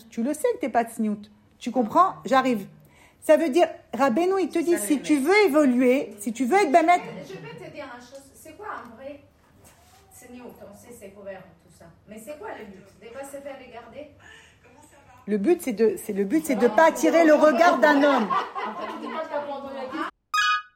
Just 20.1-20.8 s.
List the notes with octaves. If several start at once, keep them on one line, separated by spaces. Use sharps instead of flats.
D#6 F#6 G#6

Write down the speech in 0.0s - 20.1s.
Tu le sais que tu n'es pas tsniout. Tu comprends? J'arrive. Ça veut dire, Rabbeinu, il te dit, si tu veux évoluer, si tu veux être ben Je peux te dire une chose, c'est quoi un vrai tsniout On sait c'est couvert tout ça. Mais c'est quoi le but? Des fois, c'est faire les garder le but, c'est de, c'est le but, c'est de pas attirer le regard d'un homme.